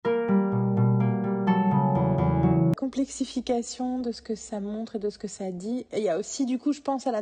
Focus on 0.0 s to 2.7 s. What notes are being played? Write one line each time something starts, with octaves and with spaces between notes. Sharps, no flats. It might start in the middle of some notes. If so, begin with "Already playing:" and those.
A#3 A#4
G3
B2
B2
A#3
G3
F#3 A4
C#3
E2
E2
F#3